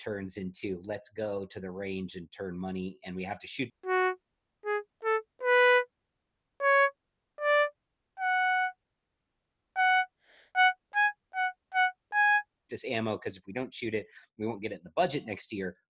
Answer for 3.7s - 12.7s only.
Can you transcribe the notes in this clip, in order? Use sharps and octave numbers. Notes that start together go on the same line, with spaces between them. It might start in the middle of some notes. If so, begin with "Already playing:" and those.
F#4
G#4
A4
B4
C#5
D5
F#5
F#5
F#5
G#5
F#5
F#5
G#5